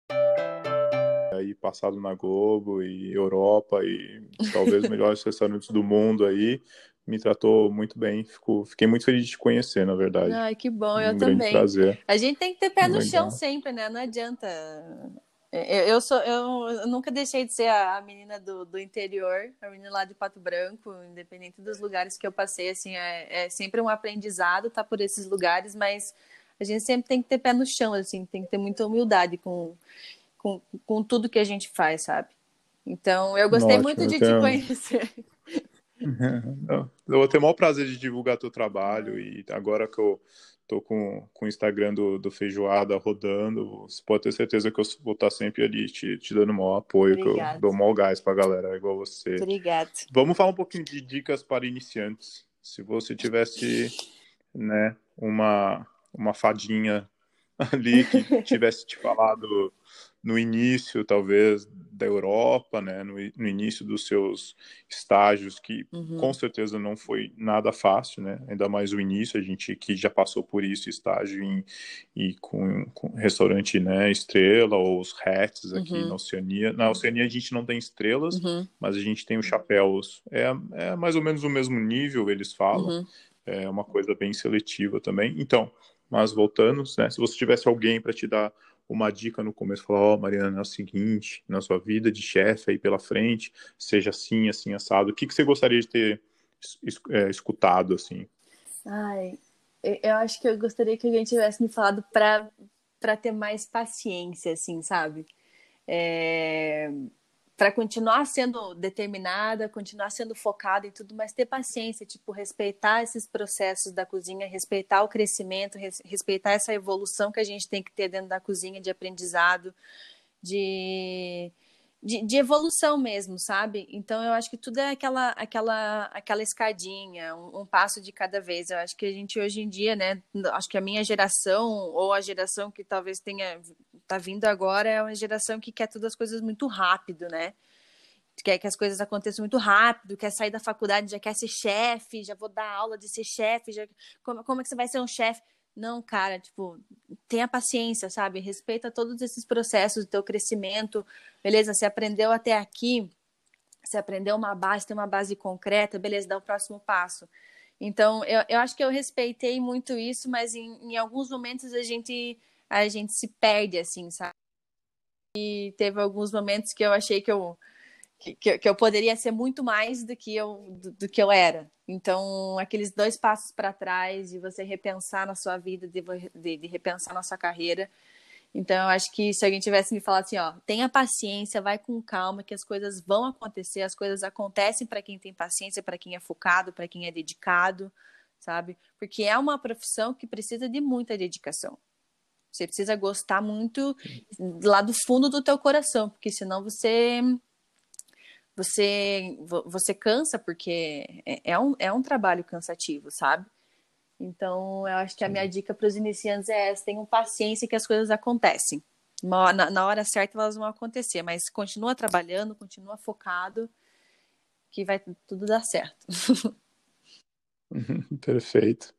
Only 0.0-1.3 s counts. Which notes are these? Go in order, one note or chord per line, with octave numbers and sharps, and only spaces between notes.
C3 D5 G5
E3 C5 E5
C3 A4 D5
C3 D5 G5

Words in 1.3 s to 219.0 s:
aí passado na Globo e Europa e talvez os melhores restaurantes do mundo aí, me tratou muito bem. Fico, fiquei muito feliz de te conhecer, na verdade. Ai, que bom, eu um também. Prazer. A gente tem que ter pé no Legal. chão sempre, né? Não adianta eu, eu, sou, eu, nunca deixei de ser a, menina do, do interior, a menina lá de Pato Branco, independente dos lugares que eu passei, assim, é, é sempre um aprendizado estar tá por esses lugares, mas a gente sempre tem que ter pé no chão, assim, tem que ter muita humildade com, com, com tudo que a gente faz, sabe? Então, eu gostei muito de te conhecer. Eu vou ter o maior prazer de divulgar teu trabalho e agora que eu tô com, com o Instagram do, do Feijoada rodando, você pode ter certeza que eu vou estar sempre ali te, te dando o maior apoio, Obrigada. que eu dou maior gás pra galera, igual você. Obrigada. Vamos falar um pouquinho de dicas para iniciantes. Se você tivesse, né, uma, uma fadinha ali que tivesse te falado no início, talvez, da Europa, né, no, no início dos seus estágios, que uhum. com certeza não foi nada fácil, né, ainda mais o início, a gente que já passou por isso, estágio em, e com, com restaurante, né, estrela, ou os hats aqui uhum. na Oceania. Na Oceania a gente não tem estrelas, uhum. mas a gente tem os chapéus, é, é mais ou menos o mesmo nível, eles falam, uhum. é uma coisa bem seletiva também. Então, mas voltando, né, se você tivesse alguém para te dar uma dica no começo, falar, ó, oh, Mariana, é o seguinte, na sua vida de chefe aí pela frente, seja assim, assim, assado, o que, que você gostaria de ter é, escutado, assim? Ai, eu acho que eu gostaria que alguém tivesse me falado para ter mais paciência, assim, sabe? É, para continuar sendo determinada, continuar sendo focada em tudo, mas ter paciência, tipo, respeitar esses processos da cozinha, respeitar o crescimento, res, respeitar essa evolução que a gente tem que ter dentro da cozinha de aprendizado, de, de, de, evolução mesmo, sabe? Então eu acho que tudo é aquela aquela aquela escadinha, um, um, passo de cada vez. Eu acho que a gente hoje em dia, né, acho que a minha geração ou a geração que talvez tenha tá vindo agora é uma geração que quer todas as coisas muito rápido, né? Quer que as coisas aconteçam muito rápido, quer sair da faculdade, já quer ser chefe, já vou dar aula de ser chefe, já... como, como é que você vai ser um chefe? Não, cara, tipo, tenha paciência, sabe? Respeita todos esses processos do teu crescimento. Beleza, você aprendeu até aqui, você aprendeu uma base, tem uma base concreta, beleza, dá o próximo passo. Então, eu, eu acho que eu respeitei muito isso, mas em, em alguns momentos a gente a gente se perde, assim, sabe? E teve alguns momentos que eu achei que eu, que, que eu poderia ser muito mais do que eu, do, do que eu era. Então, aqueles dois passos para trás, de você repensar na sua vida, de, de, de, repensar na sua carreira. Então, eu acho que se alguém tivesse me falado assim, ó, tenha paciência, vai com calma, que as coisas vão acontecer, as coisas acontecem para quem tem paciência, para quem é focado, para quem é dedicado, sabe? Porque é uma profissão que precisa de muita dedicação. Você precisa gostar muito lá do fundo do teu coração, porque senão você você você cansa porque é, é um, é um trabalho cansativo, sabe? Então, eu acho que a minha dica para os iniciantes é essa: tenham paciência que as coisas acontecem. Na, na hora certa elas vão acontecer, mas continua trabalhando, continua focado, que vai tudo dar certo. Perfeito.